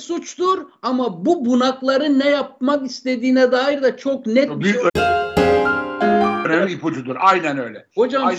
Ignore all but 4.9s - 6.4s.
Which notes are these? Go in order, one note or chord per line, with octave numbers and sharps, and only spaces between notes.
G#4 C5 F5
C4 D4 G4 G#4 C5 F5
F6
G#3 F4
G5 D6